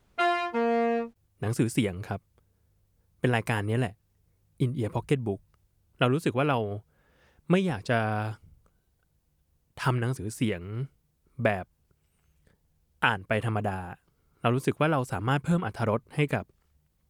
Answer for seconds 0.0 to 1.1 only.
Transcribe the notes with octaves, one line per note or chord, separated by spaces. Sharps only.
F4
A#3